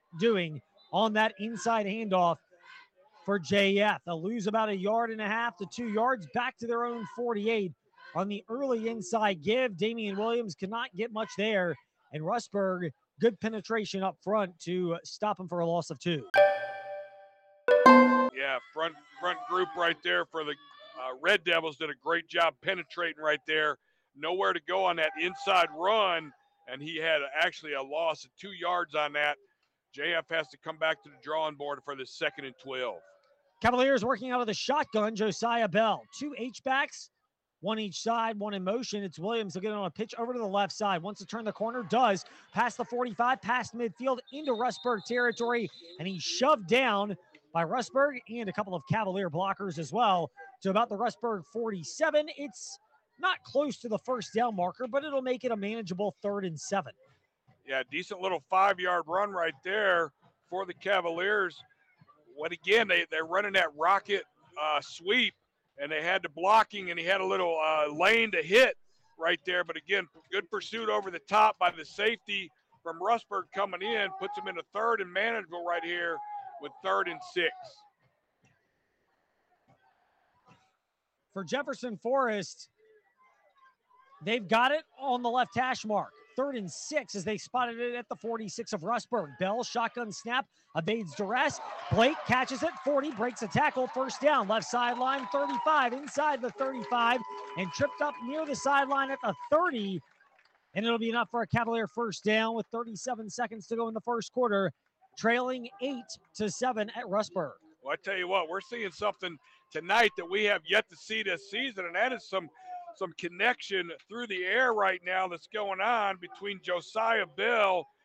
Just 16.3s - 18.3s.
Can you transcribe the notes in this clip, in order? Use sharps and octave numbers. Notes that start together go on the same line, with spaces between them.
D5 G5 G6
B4 D5
B3 C5 A5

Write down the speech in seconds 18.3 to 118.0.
Yeah, front front group right there for the uh, Red Devils did a great job penetrating right there. Nowhere to go on that inside run, and he had actually a loss of two yards on that. JF has to come back to the drawing board for the second and 12. Cavaliers working out of the shotgun. Josiah Bell, two H backs, one each side, one in motion. It's Williams. He'll get it on a pitch over to the left side. Wants to turn the corner, does. Past the 45, past midfield into Rustburg territory, and he's shoved down by Rustburg and a couple of Cavalier blockers as well to about the Rustburg 47. It's not close to the first down marker, but it'll make it a manageable third and seven. Yeah, decent little five yard run right there for the Cavaliers. When again, they, they're running that rocket uh, sweep and they had the blocking and he had a little uh, lane to hit right there. But again, good pursuit over the top by the safety from Rustburg coming in, puts him in a third and manageable right here with third and six. For Jefferson Forest, they've got it on the left hash mark. Third and six as they spotted it at the 46 of Rustburg. Bell, shotgun snap, evades duress. Blake catches it, 40, breaks a tackle, first down, left sideline, 35, inside the 35, and tripped up near the sideline at the 30. And it'll be enough for a Cavalier first down with 37 seconds to go in the first quarter, trailing eight to seven at Rustburg. Well, I tell you what, we're seeing something tonight that we have yet to see this season, and that is some some connection through the air right now that's going on between Josiah Bell